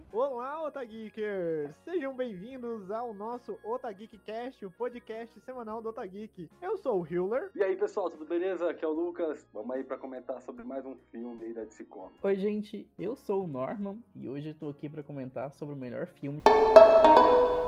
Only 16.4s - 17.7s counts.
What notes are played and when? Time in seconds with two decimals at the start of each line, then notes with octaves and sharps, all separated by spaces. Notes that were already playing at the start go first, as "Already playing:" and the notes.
16.46 A4
16.76 E5
17.04 D#4
17.17 B4